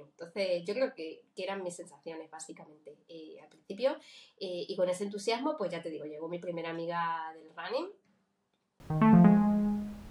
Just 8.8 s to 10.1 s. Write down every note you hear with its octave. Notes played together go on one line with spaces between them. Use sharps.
D#3
A3
F3
G#3